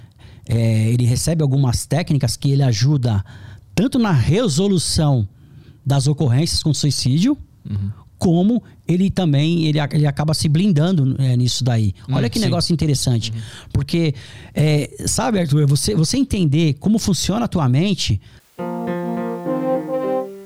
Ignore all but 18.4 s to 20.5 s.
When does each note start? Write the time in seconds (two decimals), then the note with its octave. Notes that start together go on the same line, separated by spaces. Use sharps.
18.59 F3 A#3
18.87 F3
19.03 A#3
19.17 F3
19.45 D#3 C4
19.75 D#3
19.88 C4
20.03 G3